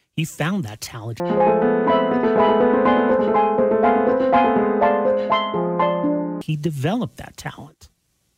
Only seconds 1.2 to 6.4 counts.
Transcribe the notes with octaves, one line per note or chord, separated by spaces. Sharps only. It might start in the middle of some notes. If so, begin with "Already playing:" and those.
Already playing: F3
G#3
C5 G#5
A3
B3 A4
C4 E5 B5
B3 G#4
A3
G#3 B4 E5 G#5 B5
A3
B3 B4
C4
B3 D5 G#5 C6
A3
A3 C5
G#3
A3
G#5 C6
G#3 C5
A3
B3 F5 G#5 C6
C4
C4 B4
C4
B3 F5 G#5 C6
A3
G#3 G#4
D5 F5 A5 C6
C5
E5 A5 C6
F3 G#4
D5 A5 C6
D4